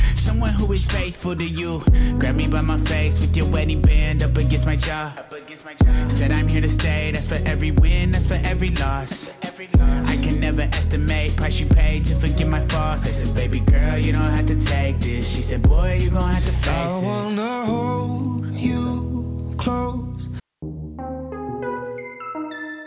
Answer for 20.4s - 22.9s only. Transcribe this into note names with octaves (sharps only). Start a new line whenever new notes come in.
D#2
C4
G#4
B2
B4
C7
E6
D#4
A6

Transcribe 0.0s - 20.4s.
Someone who is faithful to you. Grab me by my face with your wedding band up against my jaw. Said I'm here to stay. That's for every win, that's for every loss. I can never estimate price you paid to forgive my faults. I said, baby girl, you don't have to take this. She said, boy, you gon' have to face it. I wanna hold you close.